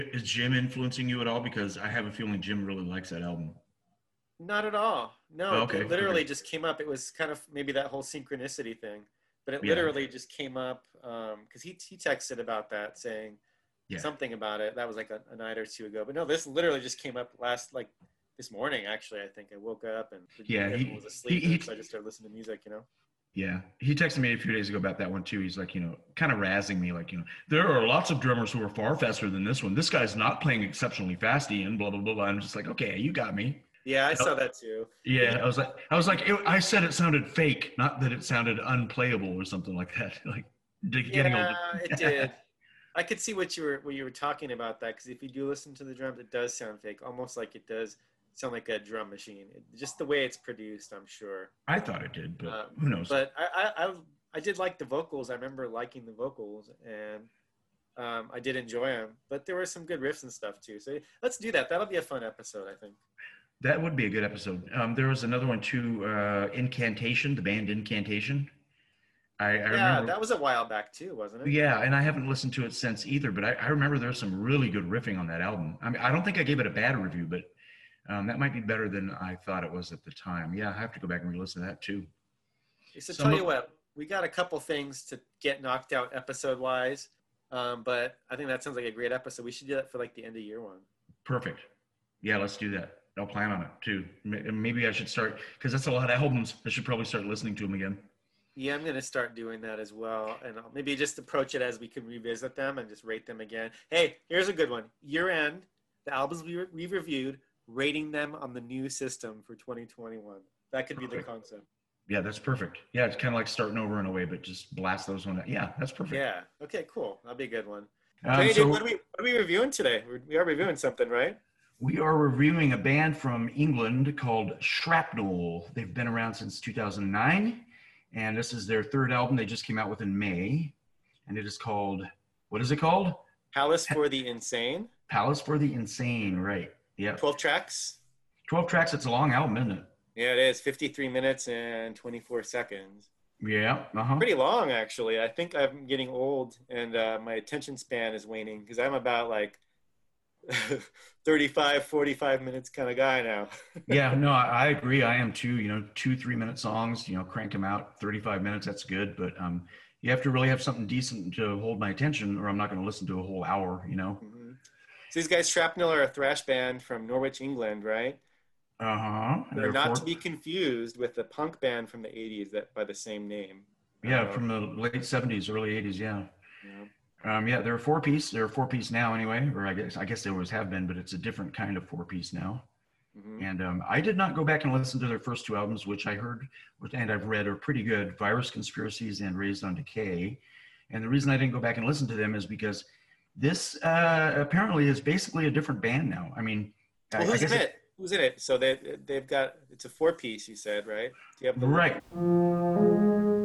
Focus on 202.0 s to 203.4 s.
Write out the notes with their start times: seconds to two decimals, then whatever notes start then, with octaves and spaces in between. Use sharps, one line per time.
202.15 F3
202.75 G#3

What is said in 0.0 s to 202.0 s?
Is Jim influencing you at all? Because I have a feeling Jim really likes that album. Not at all. No, Oh, okay. it literally Okay. just came up. It was kind of maybe that whole synchronicity thing, but it Yeah. literally just came up um, because he he texted about that saying Yeah. something about it. That was like a, a night or two ago. But no, this literally just came up last like this morning. Actually, I think I woke up and Yeah, he- was asleep, he- he- so I just started listening to music. You know. Yeah, he texted me a few days ago about that one too. He's like, you know, kind of razzing me, like, you know, there are lots of drummers who are far faster than this one. This guy's not playing exceptionally fast, Ian. Blah blah blah. blah. I'm just like, okay, you got me. Yeah, I saw that too. Yeah, I was like, I was like, it, I said it sounded fake, not that it sounded unplayable or something like that. Like getting yeah, old. it did. I could see what you were what you were talking about that because if you do listen to the drums, it does sound fake, almost like it does sound like a drum machine. It, just the way it's produced, I'm sure. I thought it did, but Um, who knows? But I, I, I, I did like the vocals. I remember liking the vocals, and um, I did enjoy them. But there were some good riffs and stuff too. So let's do that. That'll be a fun episode, I think. that would be a good episode. Um, there was another one too, uh, Incantation, the band Incantation. I, I yeah, remember. that was a while back too, wasn't it? Yeah, and I haven't listened to it since either, but I, I remember there's some really good riffing on that album. I mean, I don't think I gave it a bad review, but um, that might be better than I thought it was at the time. Yeah, I have to go back and re-listen to that too. So Some tell of- you what, we got a couple things to get knocked out episode wise, um, but I think that sounds like a great episode. We should do that for like the end of year one. Perfect. Yeah, let's do that. I'll plan on it too. Maybe I should start because that's a lot of albums. I should probably start listening to them again. Yeah, I'm gonna start doing that as well, and I'll maybe just approach it as we can revisit them and just rate them again. Hey, here's a good one: year end, the albums we re- we've reviewed, rating them on the new system for 2021. That could be the concept. Yeah, that's perfect. Yeah, it's kind of like starting over in a way, but just blast those one. Yeah, that's perfect. Yeah. Okay. Cool. That'll be a good one. Um, hey, so dude, what are we what are we reviewing today? We're, we are reviewing something, right? we are reviewing a band from England called Shrapnel. They've been around since 2009, and this is their third album. They just came out with in May, and it is called what is it called? Palace for the Insane. Palace for the Insane. Right. Yeah. 12 tracks. 12 tracks. It's a long album, isn't it? Yeah, it is. 53 minutes and 24 seconds. Yeah. Uh huh. Pretty long, actually. I think I'm getting old and uh, my attention span is waning because I'm about like 35, 45 minutes kind of guy now. yeah, no, I, I agree. I am too. You know, two three minute songs. You know, crank them out. Thirty five minutes. That's good. But um, you have to really have something decent to hold my attention, or I'm not going to listen to a whole hour. You know. Mhm. So these guys, Shrapnel, are a thrash band from Norwich, England, right? Uh huh. They're not to be confused with the punk band from the 80s that by the same name. Yeah, Uh, from the late seventies, early eighties. Yeah. you know. Um, yeah, they're a four piece. They're a four piece now, anyway. Or I guess I guess they always have been, but it's a different kind of four piece now. Mhm. And um, I did not go back and listen to their first two albums, which I heard and I've read are pretty good Virus Conspiracies and Raised on Decay. And the reason I didn't go back and listen to them is because this uh, apparently is basically a different band now. I mean, Well, I who's in guess it? Who's in it? So they they've got it's a four piece. You said right? Do you have the right.